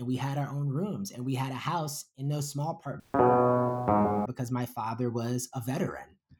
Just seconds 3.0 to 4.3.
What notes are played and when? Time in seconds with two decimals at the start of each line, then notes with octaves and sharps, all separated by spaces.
3.14 C#3
3.19 B2
3.88 G#2